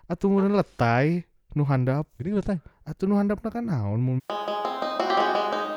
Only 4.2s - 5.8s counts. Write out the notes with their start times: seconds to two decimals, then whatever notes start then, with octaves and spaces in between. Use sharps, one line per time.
4.30 G#3
4.48 G#3
4.65 C4
4.82 D#4
5.00 C4 F#4
5.10 G4
5.17 G#3 F#4
5.35 G#3
5.52 D#4